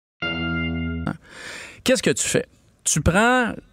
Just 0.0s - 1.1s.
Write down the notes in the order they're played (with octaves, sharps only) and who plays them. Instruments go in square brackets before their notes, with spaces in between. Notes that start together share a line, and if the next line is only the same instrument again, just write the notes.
[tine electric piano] E2 [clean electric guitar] F5